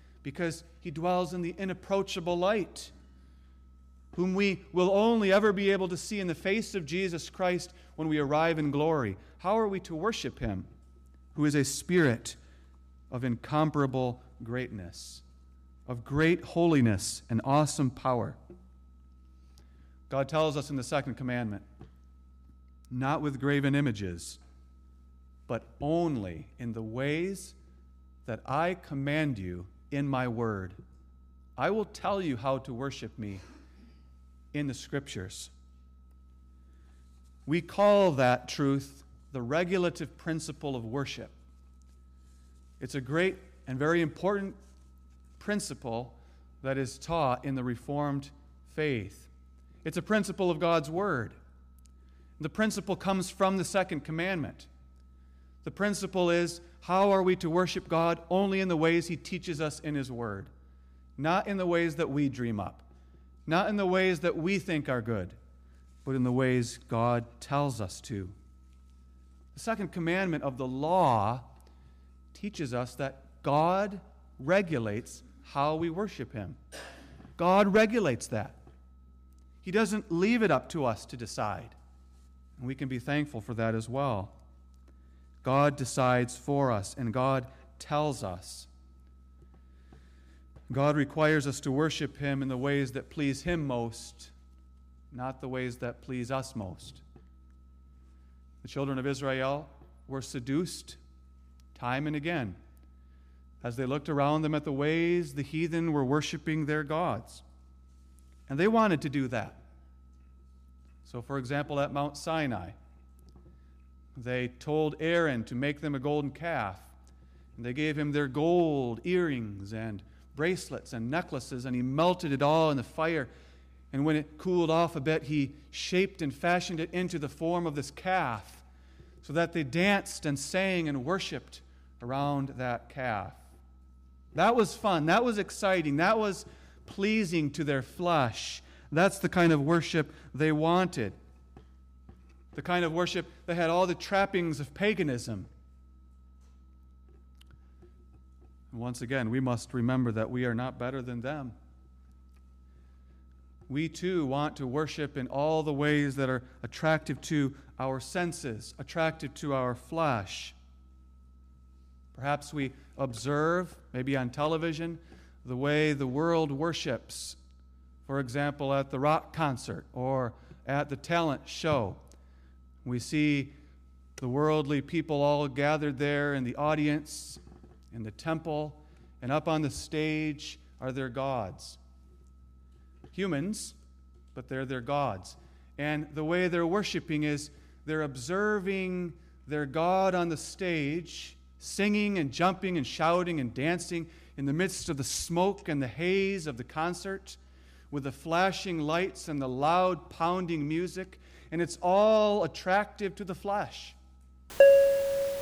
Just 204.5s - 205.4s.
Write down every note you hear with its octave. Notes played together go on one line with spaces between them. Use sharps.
C#5